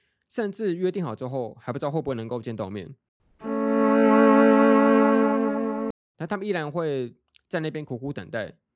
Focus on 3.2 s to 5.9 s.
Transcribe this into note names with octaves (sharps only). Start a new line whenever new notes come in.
A3 C#4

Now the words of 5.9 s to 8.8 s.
但他们依然会在那边苦苦等待。